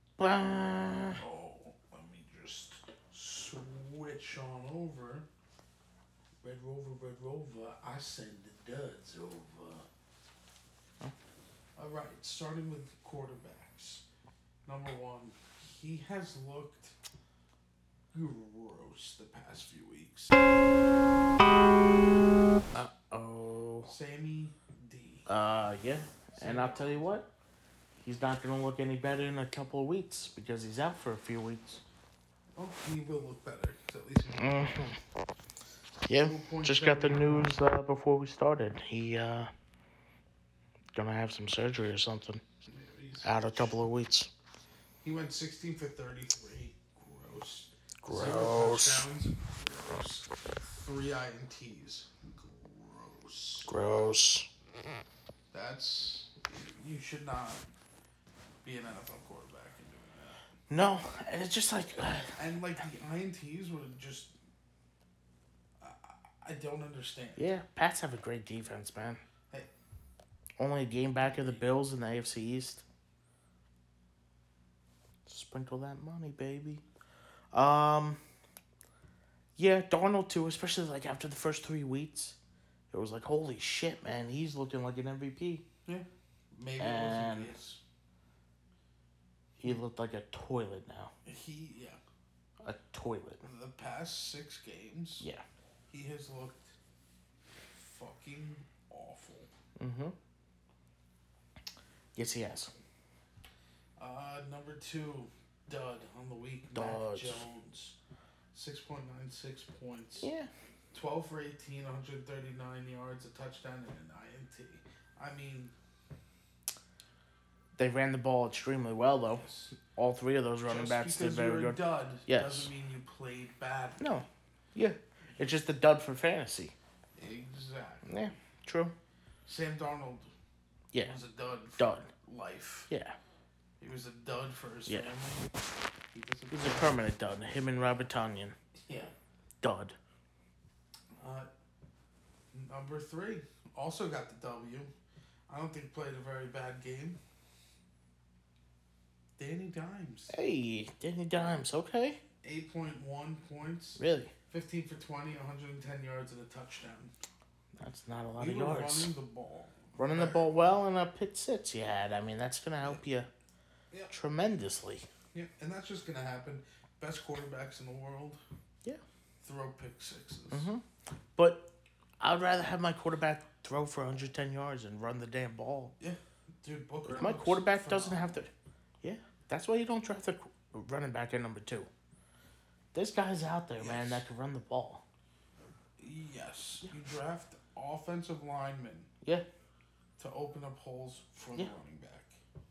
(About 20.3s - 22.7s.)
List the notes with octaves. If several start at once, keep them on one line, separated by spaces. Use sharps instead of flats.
C#4 C5
G#3 F#4 G4 B5 D#6